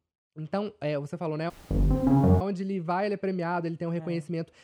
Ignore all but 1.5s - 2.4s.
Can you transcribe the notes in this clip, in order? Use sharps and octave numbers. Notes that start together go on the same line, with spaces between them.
G1
C4
C#3
F#2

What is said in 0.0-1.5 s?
Então, é, você falou, né?